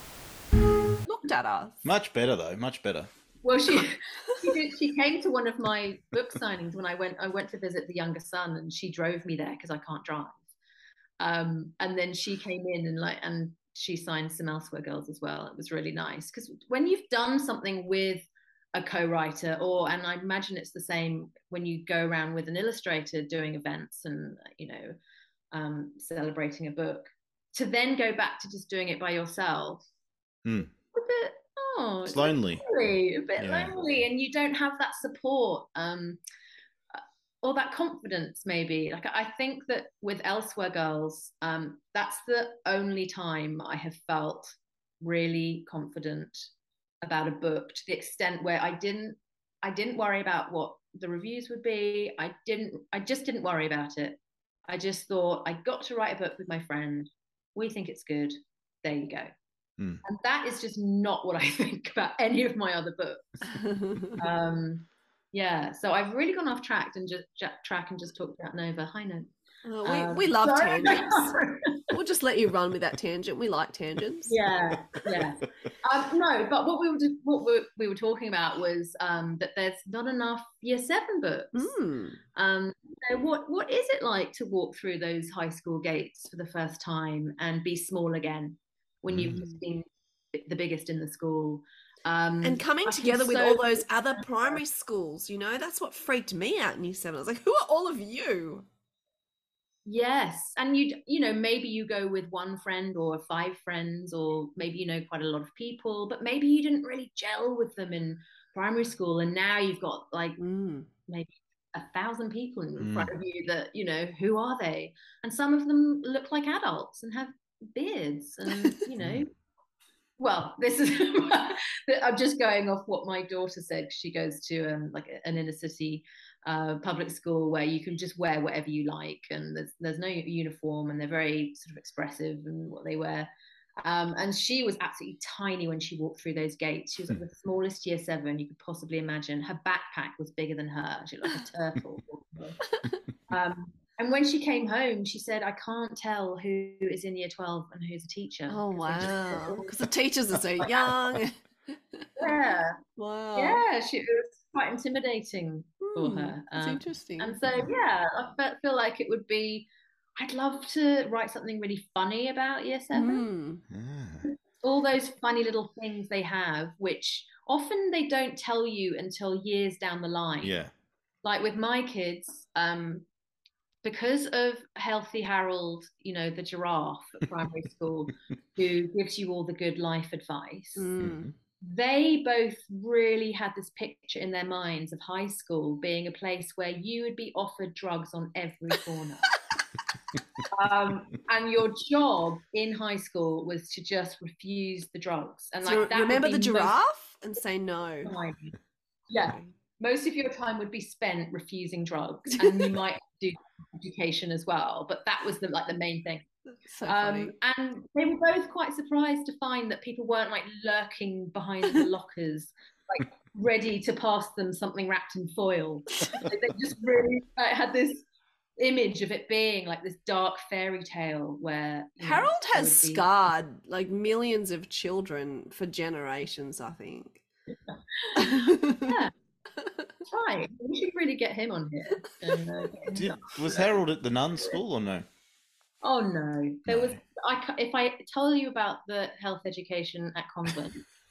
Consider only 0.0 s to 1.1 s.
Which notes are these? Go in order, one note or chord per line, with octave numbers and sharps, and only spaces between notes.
A2 G#4